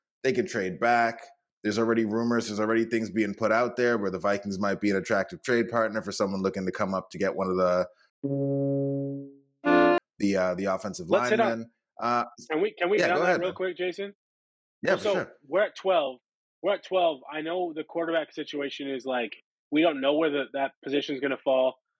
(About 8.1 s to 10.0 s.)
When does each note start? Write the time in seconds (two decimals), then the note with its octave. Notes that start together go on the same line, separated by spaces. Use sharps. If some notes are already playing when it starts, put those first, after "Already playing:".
8.24 C#3
9.66 F2 D4 F4